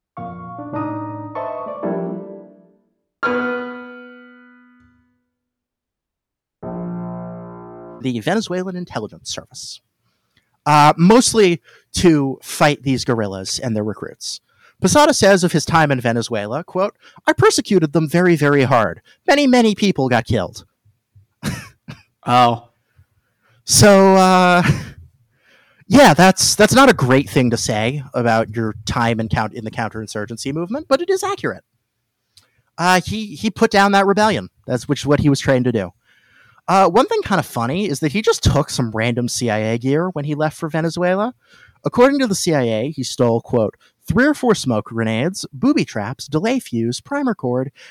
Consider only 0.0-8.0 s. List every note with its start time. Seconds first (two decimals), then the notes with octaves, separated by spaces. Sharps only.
0.17 F2 A#2 F5 C#6
0.59 D4
0.72 C2 A2 D4 D#4 A#5 D#6
1.35 B4 C5 D#5 E5 A5 C#6
1.66 A3 D5
1.83 F3 G3 A#3 D4 E4 A4
3.23 B3 B4 F6
6.63 A#1